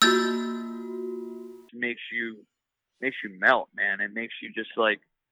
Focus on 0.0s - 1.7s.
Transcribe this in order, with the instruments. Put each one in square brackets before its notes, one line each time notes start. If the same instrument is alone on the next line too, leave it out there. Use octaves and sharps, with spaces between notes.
[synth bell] A#3 F4 F#4 [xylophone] E6 G6 A6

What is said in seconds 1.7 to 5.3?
makes you makes you melt, man. It makes you just like